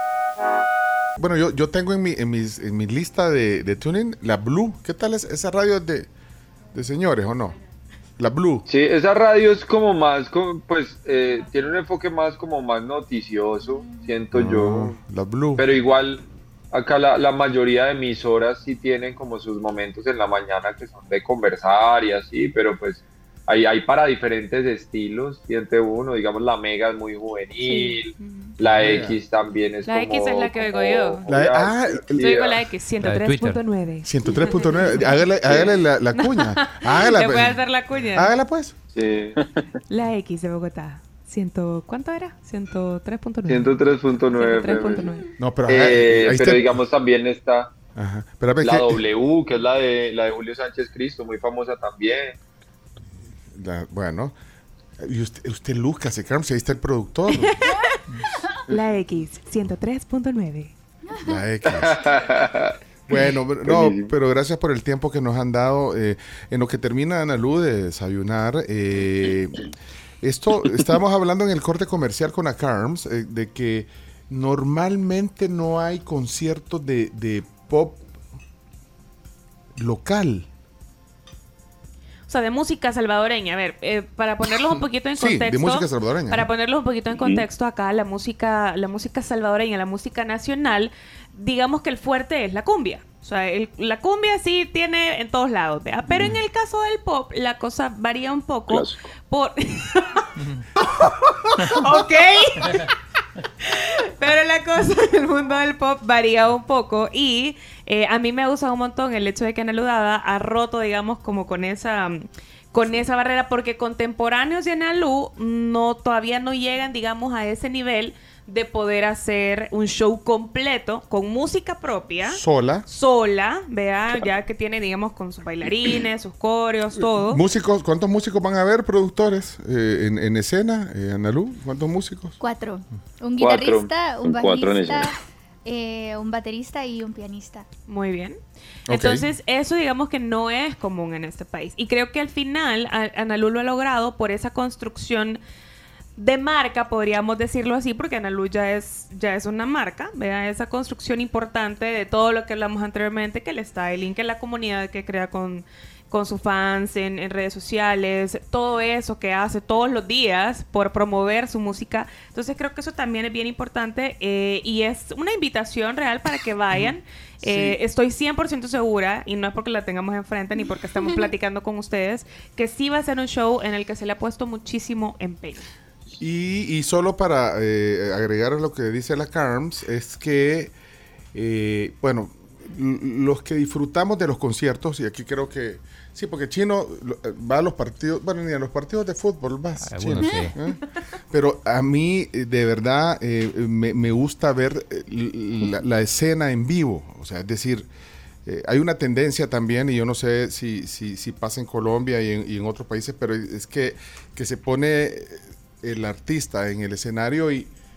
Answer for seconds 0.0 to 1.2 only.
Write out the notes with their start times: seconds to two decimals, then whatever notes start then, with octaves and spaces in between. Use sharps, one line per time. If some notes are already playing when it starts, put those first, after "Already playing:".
Already playing: D#5 F#5
0.37 G#3 B3 D#4 F#4 D#5 F#5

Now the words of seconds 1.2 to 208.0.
Bueno, yo, yo tengo en mi, en mis, en mi lista de, de tuning la Blue. ¿Qué tal es esa radio de, de señores o no? La Blue. Sí, esa radio es como más, como, pues eh, tiene un enfoque más como más noticioso, siento yo. Ah, La Blue. Pero igual, acá la, la mayoría de emisoras sí tienen como sus momentos en la mañana que son de conversar y así, pero pues hay, hay para diferentes estilos. Siente uno, digamos, la Mega es muy juvenil, la Mega. X también es La como... X es la que oigo como yo. muy La- ah, artística. el- Yo digo la X, La de Twitter. 103.9. 103.9. Hágale, hágale la, la cuña. Hágala, ¿Te pues. hacer la cuña? Hágala, pues. Sí, La X de Bogotá. Ciento, ¿Cuánto era? 103.9. 103.9. 103.9. No, pero, Eh, ajá, ahí pero está- digamos también está Ajá. Espérame, la que- W, que es la de, la de Julio Sánchez Cristo, muy famosa también. la- bueno. Y usted, usted si ahí está el productor. La X, 103.9. La X. Bueno, pero- no, pero gracias por el tiempo que nos han dado. eh, en lo que termina Ana Lu de desayunar, eh, esto, estábamos hablando en el corte comercial con Acarms, eh, de que normalmente no hay conciertos de, de pop local. O sea, de música salvadoreña. A ver, eh, para ponerlos un poquito en Sí, de contexto. música salvadoreña. Para ponerlos un poquito en contexto acá, la música, la música salvadoreña, la música nacional, digamos que el fuerte es la cumbia. O sea, el- la cumbia sí tiene en todos lados, ¿vea? Pero en el caso del pop, la cosa varía un poco Clásico. por... ok. Pero la cosa el mundo del pop varía un poco y eh, a mí me gusta un montón el hecho de que Ana Ludada ha roto, digamos, como con esa con esa barrera porque contemporáneos de Ana Lu no todavía no llegan, digamos, a ese nivel de poder hacer un show completo con música propia Sola. sola, vea, ya que tiene, digamos, con sus bailarines, sus coreos, todo. Músicos, ¿cuántos músicos van a haber, productores, eh, en, en escena, eh, Ana Lu? ¿Cuántos músicos? Cuatro. Un guitarrista, un cuatro en bajista, eh, un baterista y un pianista. Muy bien. Entonces, eso digamos que no es común en este país. Y creo que al final a- Analu lo ha logrado por esa construcción de marca, podríamos decirlo así, porque Analu ya es, ya es una marca, vea esa construcción importante de todo lo que hablamos anteriormente, que el styling, que la comunidad que crea con, con sus fans en, en redes sociales, todo eso que hace todos los días por promover su música. Entonces creo que eso también es bien importante eh, y es una invitación real para que vayan. Eh, estoy 100% segura, y no es porque la tengamos enfrente ni porque estamos platicando con ustedes, que sí va a ser un show en el que se le ha puesto muchísimo empeño. Y, y solo para eh, agregar lo que dice la Carms, es que, eh, bueno, los que disfrutamos de los conciertos, y aquí creo que, sí, porque Chino eh, va a los partidos, bueno, ni a los partidos de fútbol vas, Algunos Chino, sí. ¿eh? Pero a mí, eh, de verdad, eh, me, me gusta ver la, la escena en vivo, o sea, es decir... eh, hay una tendencia también, y yo no sé si, si, si pasa en Colombia y en, y en otros países, pero es que, que se pone el artista en el escenario y,